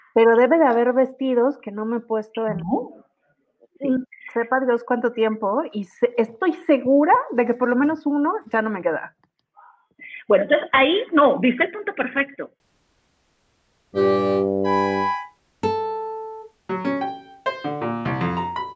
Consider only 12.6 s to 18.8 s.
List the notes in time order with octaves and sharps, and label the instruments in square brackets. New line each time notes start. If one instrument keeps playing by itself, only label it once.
[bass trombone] G2 [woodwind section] A#2 G4
[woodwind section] G5 G#5 B5
[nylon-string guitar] A4
[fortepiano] F#3
C#4
G5
C5
D3
A#2
C2
F2
A#5
B5